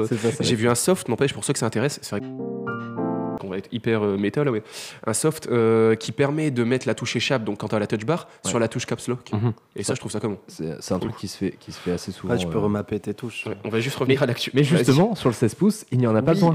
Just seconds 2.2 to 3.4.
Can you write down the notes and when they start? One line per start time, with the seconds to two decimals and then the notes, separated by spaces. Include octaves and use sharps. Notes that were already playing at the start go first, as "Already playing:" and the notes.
Already playing: C3
2.39 G3 A#3
2.67 A#2 D6 F6
2.96 F3 A3 C4 E4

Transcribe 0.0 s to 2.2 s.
C'est ça, ça J'ai vu un soft, n'empêche, pour ceux que ça intéresse, c'est vrai